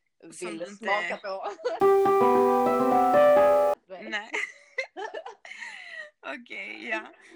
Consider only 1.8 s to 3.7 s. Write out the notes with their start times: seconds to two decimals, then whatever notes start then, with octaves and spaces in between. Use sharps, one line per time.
1.81 G4
2.05 G4
2.21 B3
2.35 G4
2.66 E5
2.79 C4
2.91 F#5
3.13 D5
3.36 G#4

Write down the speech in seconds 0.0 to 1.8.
vill inte- smaka på.